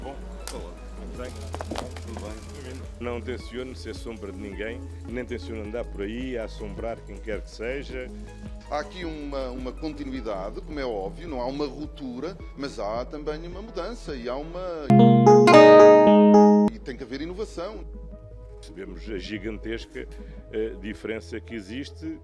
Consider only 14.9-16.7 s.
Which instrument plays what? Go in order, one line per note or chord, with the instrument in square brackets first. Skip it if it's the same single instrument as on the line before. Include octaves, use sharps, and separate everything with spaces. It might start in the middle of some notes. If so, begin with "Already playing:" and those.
Already playing: [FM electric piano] C3 G#3 [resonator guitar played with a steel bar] F4
[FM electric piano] A#3
G#4
[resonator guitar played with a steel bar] F4
[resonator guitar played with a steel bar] D#4 [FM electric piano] G#4
[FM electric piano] G#4
G#3
G#4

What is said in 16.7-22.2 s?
e tem que haver inovação. Percebemos a gigantesca eh, diferença que existe